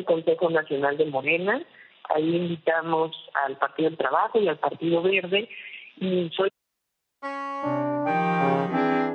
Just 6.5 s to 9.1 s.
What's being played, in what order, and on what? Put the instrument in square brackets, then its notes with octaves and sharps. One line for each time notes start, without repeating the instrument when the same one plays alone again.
[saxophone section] C#4
[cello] C3 [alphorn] D4
[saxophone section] D#3 [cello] F3 G4 [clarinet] G5
[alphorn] C#3
[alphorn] E3 [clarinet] C4 [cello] D4 G#4